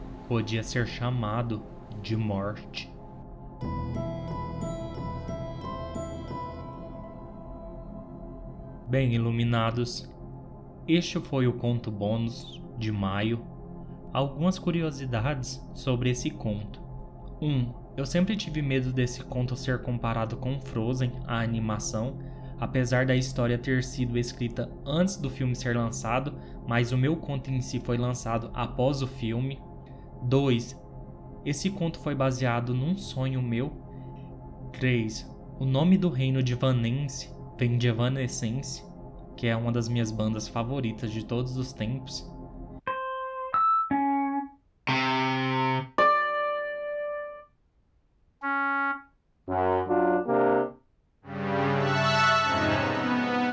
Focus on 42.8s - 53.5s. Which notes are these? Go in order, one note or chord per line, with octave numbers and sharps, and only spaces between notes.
C5
E6
C#4
C3
D5
C#4
F#2
F#2 F#3 D4 F4
C3 A#3 D4 G4
G2 C#3 G3
E5 A5 C#6 E6 F#6
F2 G#2 C3 C#4 D#4
B3